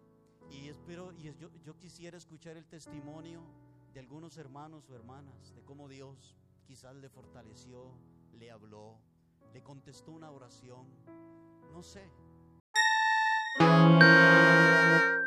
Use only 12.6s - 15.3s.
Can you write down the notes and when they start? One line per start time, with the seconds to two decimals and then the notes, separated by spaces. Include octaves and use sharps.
12.76 A5 A#6
13.60 E3 F3 C#4 G#4
14.01 A#4 G6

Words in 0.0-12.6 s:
Y espero, y yo, yo quisiera escuchar el testimonio de algunos hermanos o hermanas de cómo Dios quizás le fortaleció, le habló, le contestó una oración. No sé,